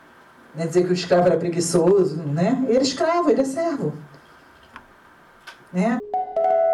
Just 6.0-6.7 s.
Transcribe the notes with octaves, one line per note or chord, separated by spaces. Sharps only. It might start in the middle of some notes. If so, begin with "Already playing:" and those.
Already playing: G#4
F#5
G#4 E5
F#5
E5